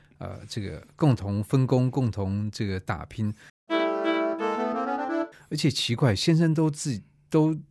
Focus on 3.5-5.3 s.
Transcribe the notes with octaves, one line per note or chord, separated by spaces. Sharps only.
G3 A3 E4
E4
G#3 A#3 A4
A3 B3
A#3 C4
B3 C#4
C4 D4
D4 E4